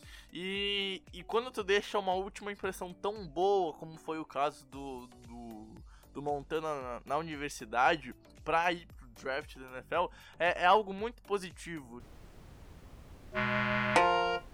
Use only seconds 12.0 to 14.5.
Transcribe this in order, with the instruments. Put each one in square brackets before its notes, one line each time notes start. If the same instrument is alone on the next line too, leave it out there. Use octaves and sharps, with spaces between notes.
[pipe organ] B2 G#3
[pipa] F3 [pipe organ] A#4 A#5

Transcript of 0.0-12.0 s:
E, e quando tu deixa uma última impressão tão boa como foi o caso do, do, do Montana na, na universidade, pra ir pro draft da NFL, é, é algo muito positivo.